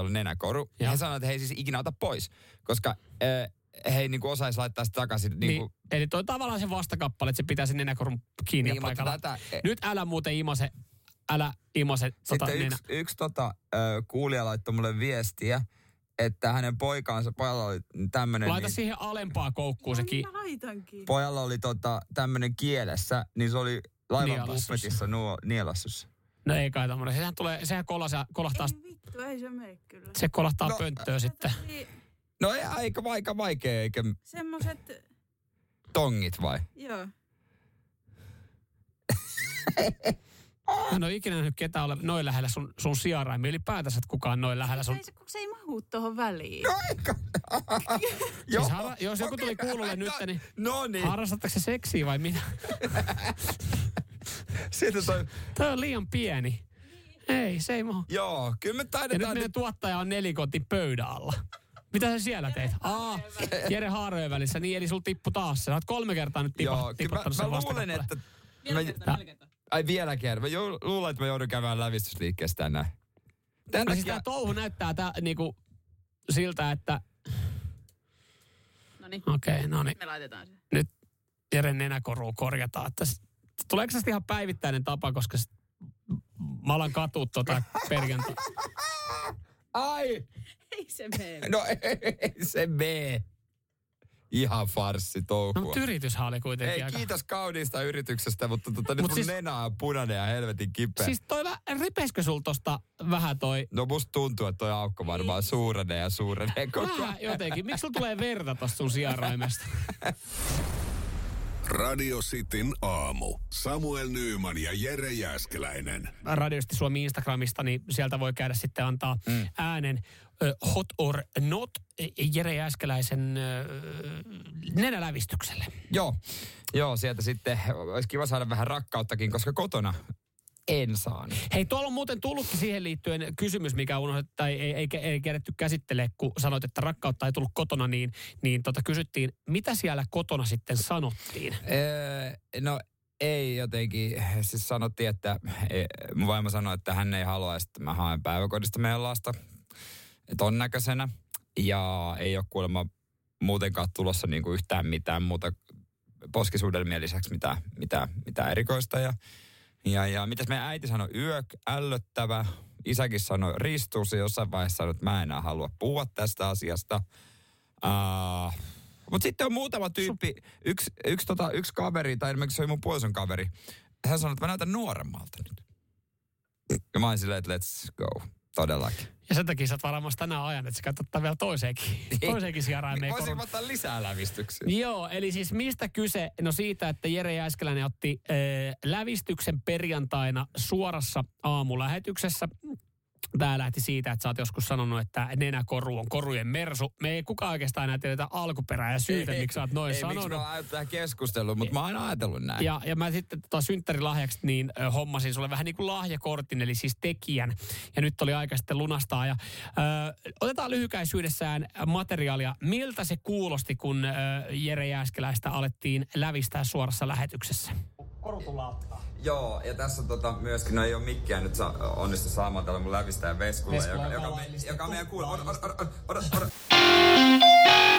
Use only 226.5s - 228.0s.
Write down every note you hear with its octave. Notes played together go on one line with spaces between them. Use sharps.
F4 G4
C4
F5
F#4 G#4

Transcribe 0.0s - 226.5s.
jolla on nenäkoru. Ja he sanoivat, että he ei siis ikinä ota pois. Koska äh, he ei niinku osaisi laittaa sitä takaisin. Niin, Niinku, eli toi on tavallaan se vastakappale, että se pitää sen nenäkorun kiinni Niin, niin, mutta paikalla. tätä- Nyt älä muuten imase, älä imase tota, Sitten nenä. yksi, yksi tota, äh, kuulija laittoi mulle viestiä, että hänen poikaansa, pojalla oli tämmönen... Laita niin, siihen alempaa koukkuun No ki- laitankin. pojalla oli tota, tämmönen kielessä, niin se oli laivan Nielassus. buffetissa nuo nielassus. No ei kai tommonen. Sehän, tulee, sehän kolasa, kolahtaa, Ei vittu, ei se mene kyllä. se kolahtaa No, no, pönttöön sitten. Niin, No ei, aika, aika vaikea, eikä semmoset, tongit vai? joo. Mä en ole ikinä nähnyt ketään ole noin lähellä sun, sun sijaraimia. Ylipäätänsä, että kukaan noin lähellä sun... Ei se, kun se ei mahu tuohon väliin. No aika. Siis harra, jos joku tuli kuulolle nyt, niin No niin. harrastatteko se seksiä vai mitä? Sitten toi, Toi on liian pieni. Ei, se ei mahu. joo, kyllä me Ja nyt taidetaan meidän tuottaja on nelikotin pöydän alla. Mitä sä siellä teit? Aa, Jere Haarojen välissä. Niin, eli sul tippu taas. Sä oot kolme kertaa nyt tipa, Joo, tiputtanut mä, sen mä luulen, että... Vielä mä, kerta, vielä kerta. Ai vielä kerran. Mä jou, luulen, että mä joudun käymään lävistysliikkeessä tänään. Tän No siis takia, tää touhu näyttää tää, niinku, siltä, että... No niin, Okei, okay, no niin. me laitetaan se. Nyt Jeren nenäkoru korjataan. Että tuleeko se ihan päivittäinen tapa, koska s- mä alan katua tota perjantai. ai, Ei se mene. no ei se mene. Ihan farssi No, touhua. mutta yrityshän oli kuitenkin Ei, aika... kiitos kauniista yrityksestä, mutta tota, nyt Mut siis- nenä on punainen ja helvetin kipeä. Siis toi, vä- ripeskö sul tosta vähän toi... No musta tuntuu, että toi aukko varmaan suurenee ja suurenee koko ajan. Vähän jotenkin. Miksi sulla tulee verta tosta sun sijaraimesta? Radio Cityn aamu. Samuel Nyyman ja Jere Jäskeläinen. Radiosti Suomi Instagramista, niin sieltä voi käydä sitten antaa mm. äänen hot or not Jere Jääskeläisen ö, nenälävistykselle. Joo, joo, sieltä sitten olisi kiva saada vähän rakkauttakin, koska kotona En saanut. Hei, tuolla on muuten tullutkin siihen liittyen kysymys, mikä unohdettu, tai ei, ei, ei kerätty käsittele, kun sanoit, että rakkautta ei tullut kotona, niin, niin tota, kysyttiin, mitä siellä kotona sitten sanottiin? Öö, no ei jotenkin, siis sanottiin, että e, mun vaimo sanoi, että hän ei halua, että mä haen päiväkodista meidän lasta ton näköisenä. Ja ei ole kuulemma muutenkaan tulossa niinku yhtään mitään muuta poskisuudelmien lisäksi mitään, mitään, mitään erikoista. Ja, ja, ja mitäs meidän äiti sanoi, yök, ällöttävä. Isäkin sanoi, ristuus ja jossain vaiheessa sanoi, että mä en enää halua puhua tästä asiasta. Uh, mutta sitten on muutama tyyppi, yksi, yksi, tota, yksi kaveri, tai esimerkiksi se oli mun puolison kaveri, hän sanoi, että mä näytän nuoremmalta nyt. Ja mä olin silleen, että let's go. Todellakin. Ja sen takia sä oot varmaan tänään ajan, että sä ottaa vielä toiseenkin, toiseenkin sijaraimeen. Voisin ottaa lisää lävistyksiä. Joo, eli siis mistä kyse? No siitä, että Jere Jääskeläinen otti äh, lävistyksen perjantaina suorassa aamulähetyksessä. Tämä lähti siitä, että sä oot joskus sanonut, että nenäkoru on korujen mersu. Me ei kukaan oikeastaan enää tiedetä alkuperää ja syytä, miksi sä oot noin ei, sanonut. Miksi mä tähän keskusteluun, mutta mä oon aina ajatellut näin. Ja, ja mä sitten tota synttärilahjaksi niin hommasin sulle vähän niin kuin lahjakortin, eli siis tekijän. Ja nyt oli aika sitten lunastaa. Ja, ö, otetaan lyhykäisyydessään materiaalia. Miltä se kuulosti, kun ö, Jere Jääskeläistä alettiin lävistää suorassa lähetyksessä? Koru tullaan ottaa. Joo, ja tässä on tota, myöskin, no ei ole mikkiä nyt sa- onnistu saamaan tällä mun lävistäjän Veskulla, Veskulla joka, joka, me, joka meidän kuulee. Odota, odota, odota,